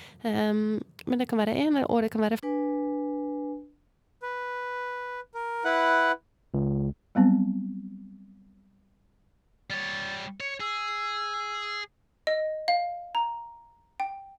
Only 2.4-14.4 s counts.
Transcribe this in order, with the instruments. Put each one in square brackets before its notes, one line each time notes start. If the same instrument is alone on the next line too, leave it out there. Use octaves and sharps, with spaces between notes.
[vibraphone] D4 B4 G#5
[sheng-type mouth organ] B4
A#4
E4 B4 F#5
[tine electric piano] C#2
[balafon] F#3 G3 B3 C4
[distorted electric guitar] G3 C#5 [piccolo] A6
[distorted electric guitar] C#5 [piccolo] C#7
[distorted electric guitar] G#4 [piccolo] E6
[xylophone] D#5
F5
A#5
G5